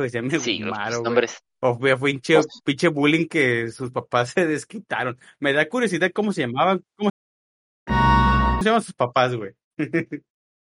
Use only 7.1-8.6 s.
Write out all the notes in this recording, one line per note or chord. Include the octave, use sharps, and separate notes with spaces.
B1 C3 G3 A3 F#4 A#5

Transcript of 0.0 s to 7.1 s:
que se llame Sí, Gumaro, pues, nombres. O fue pinche, Pues- pinche bullying que sus papás se desquitaron. Me da curiosidad cómo se llamaban, cómo